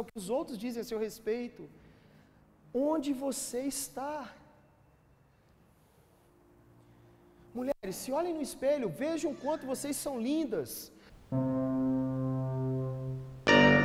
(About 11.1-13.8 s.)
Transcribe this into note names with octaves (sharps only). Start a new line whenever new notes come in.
C3
G1 D5 A#5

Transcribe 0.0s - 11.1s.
ao que os outros dizem a seu respeito. Onde você está? Mulheres, se olhem no espelho, vejam quanto vocês são lindas.